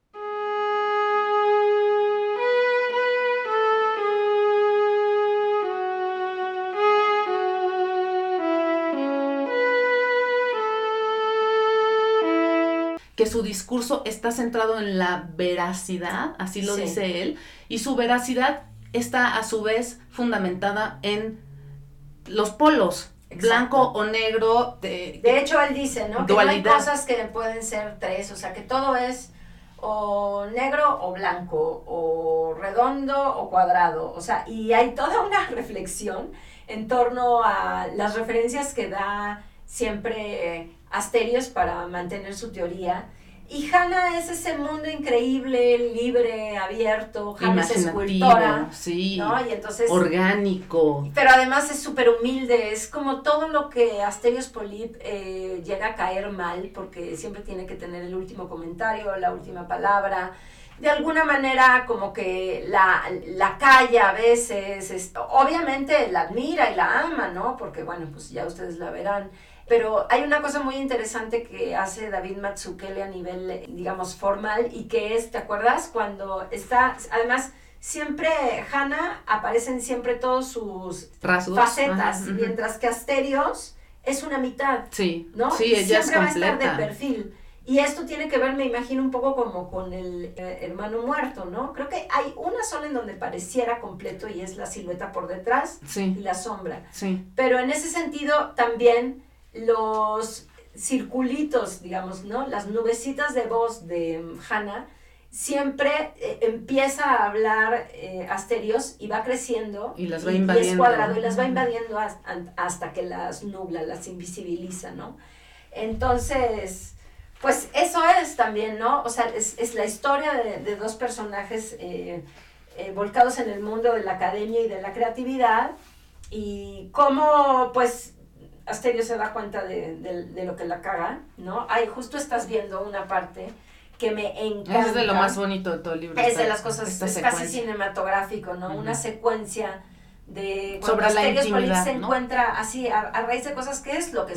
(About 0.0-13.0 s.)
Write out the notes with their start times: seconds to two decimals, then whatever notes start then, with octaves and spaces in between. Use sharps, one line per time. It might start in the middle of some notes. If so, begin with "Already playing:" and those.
0.20 G#4
2.39 B4
2.93 B4
3.48 A4
4.02 G#4
5.67 F#4
6.76 G#4
7.31 F#4
8.41 E4
8.96 C#4
9.50 B4
10.59 A4
12.24 E4